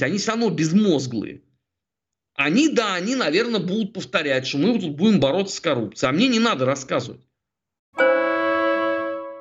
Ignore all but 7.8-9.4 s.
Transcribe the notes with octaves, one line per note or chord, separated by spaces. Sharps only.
D4 E4 C5 C#5 G#5